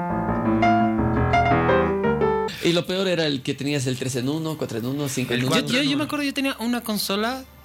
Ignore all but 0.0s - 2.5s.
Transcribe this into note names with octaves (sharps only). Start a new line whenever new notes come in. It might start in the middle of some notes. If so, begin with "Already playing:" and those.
Already playing: F3
A1
A#1
A2
A2 F5
A2
E1
E1
E1 F5
F5
E2
G3 C5
G3
D2 A#4
G3 A4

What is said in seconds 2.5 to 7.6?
Y lo peor era el que tenías el 3 en 1, 4 en 1, 5 en El 1. Yo, cuatro yo- en yo me uno. acuerdo, yo tenía una consola